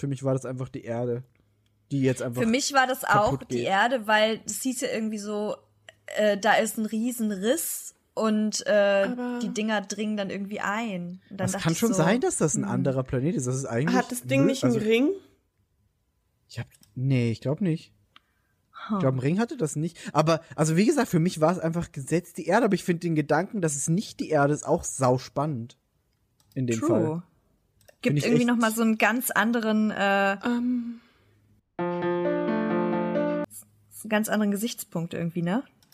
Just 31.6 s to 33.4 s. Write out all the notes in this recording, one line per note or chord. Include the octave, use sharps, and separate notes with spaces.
F3
F3
D4
A3
F3
F3
D4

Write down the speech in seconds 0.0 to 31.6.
Für mich war das einfach die Erde. Die jetzt einfach. Für mich war das auch kaputt die geht. Erde, weil es hieß ja irgendwie so, äh, da ist ein Riesenriss und äh, die Dinger dringen dann irgendwie ein. Und dann Das kann schon so, sein, dass das ein anderer Planet ist. Das ist eigentlich. hat das Ding nicht einen also, Ring? Ich hab, nee, ich glaube nicht. Ich glaube, ein Ring hatte das nicht. Aber, also wie gesagt, für mich war es einfach gesetzt die Erde. Aber ich finde den Gedanken, dass es nicht die Erde ist, auch sau spannend. In dem Fall. True. Gibt ich irgendwie noch mal so einen ganz anderen, äh, Ähm,